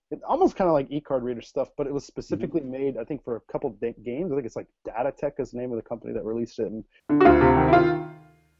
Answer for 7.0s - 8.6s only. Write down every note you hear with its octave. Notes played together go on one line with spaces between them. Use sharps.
D3
F#4
D2 F4
C3
D#3
E4
F4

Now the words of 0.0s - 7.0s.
It almost kind of like e-card reader stuff, but it was specifically made, I think, for a couple da- games. I think it's like DataTech is the name of the company that released it, and